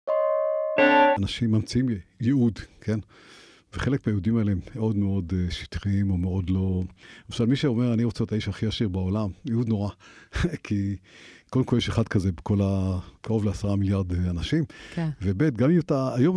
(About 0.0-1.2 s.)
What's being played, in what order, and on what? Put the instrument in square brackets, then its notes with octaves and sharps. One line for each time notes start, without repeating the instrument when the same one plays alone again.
[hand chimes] C#5 D#5 C6
[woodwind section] D3 C4 D4 [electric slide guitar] C#5 [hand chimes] B6